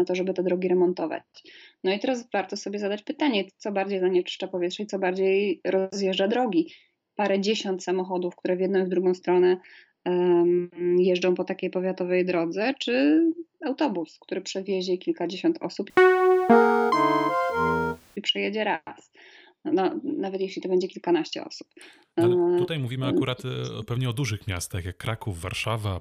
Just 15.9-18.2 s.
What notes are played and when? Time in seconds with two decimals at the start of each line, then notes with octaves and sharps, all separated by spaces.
15.97 F#4
16.50 A#3 G#4 A#4 F#5
16.92 D3 D#4 E4 C6
17.29 C5 F5
17.51 E2 A#4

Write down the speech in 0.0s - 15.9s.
na to, żeby te drogi remontować. No i teraz warto sobie zadać pytanie, co bardziej zanieczyszcza powietrze i co bardziej rozjeżdża drogi. Parę dziesiąt samochodów, które w jedną i w drugą stronę jeżdżą po takiej powiatowej drodze, czy autobus, który przewiezie kilkadziesiąt osób